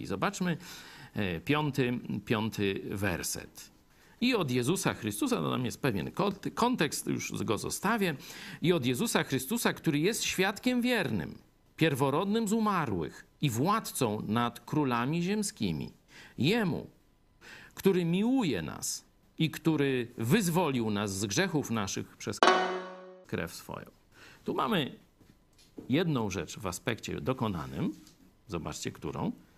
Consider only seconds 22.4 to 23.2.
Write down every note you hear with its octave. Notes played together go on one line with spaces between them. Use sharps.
F3
F#3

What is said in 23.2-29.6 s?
krew swoją. Tu mamy jedną rzecz w aspekcie dokonanym, zobaczcie którą,